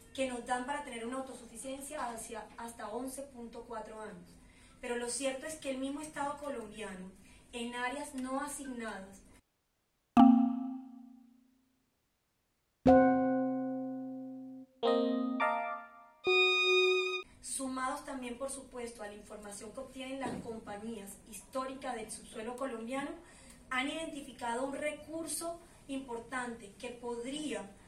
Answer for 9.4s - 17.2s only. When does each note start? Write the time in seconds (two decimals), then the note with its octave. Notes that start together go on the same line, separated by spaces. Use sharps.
10.17 A#3 C4
12.86 C4 C5 F#5
14.83 A#3 C4 D#5
15.40 D#5 F5 A5 A#5 D6
16.27 F#4 D#6